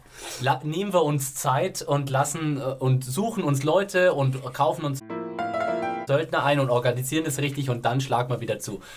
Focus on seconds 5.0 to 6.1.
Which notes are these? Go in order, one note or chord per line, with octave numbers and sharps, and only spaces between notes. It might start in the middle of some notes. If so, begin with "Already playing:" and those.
Already playing: A2
F3 A#3 E4
A2 F5
E5
F5
F3 A#3 E4 E5
G5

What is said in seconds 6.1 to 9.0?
Söldner ein und organisieren es richtig und dann schlagen wir wieder zu.